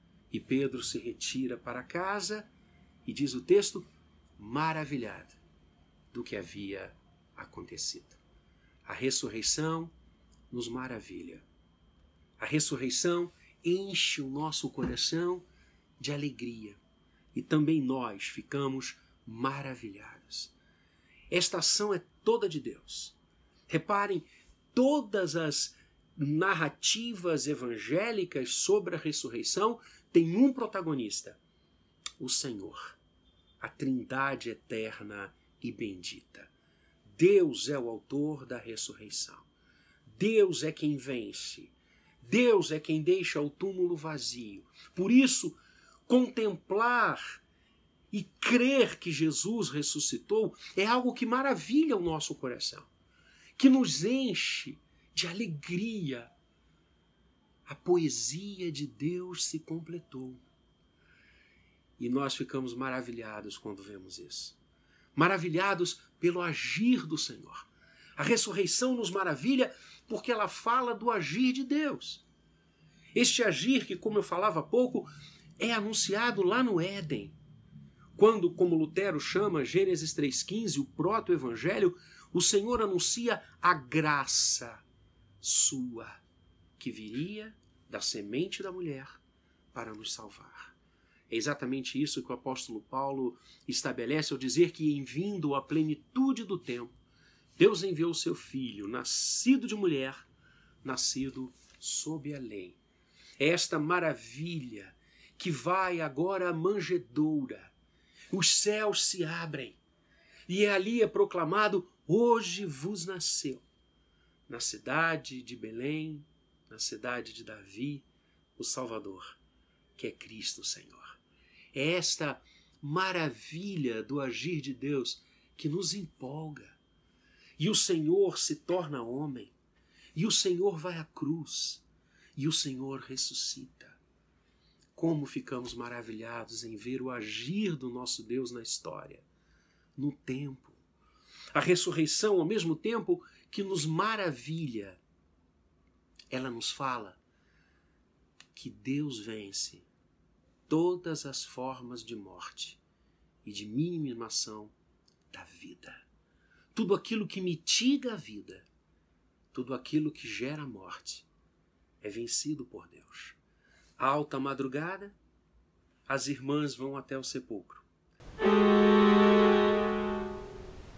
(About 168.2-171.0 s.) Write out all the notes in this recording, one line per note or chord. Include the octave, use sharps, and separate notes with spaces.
G#3 F#4 G4 A4